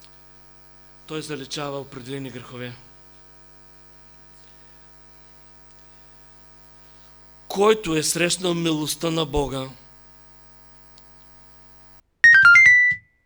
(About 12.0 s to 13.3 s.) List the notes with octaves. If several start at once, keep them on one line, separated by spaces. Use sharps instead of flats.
A#6
G6
F6
C7
B6